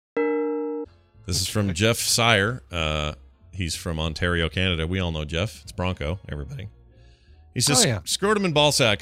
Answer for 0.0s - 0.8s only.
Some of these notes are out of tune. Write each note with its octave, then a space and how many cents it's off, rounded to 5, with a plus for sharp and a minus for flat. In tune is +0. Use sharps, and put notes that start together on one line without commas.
D4 +15 A#4 +0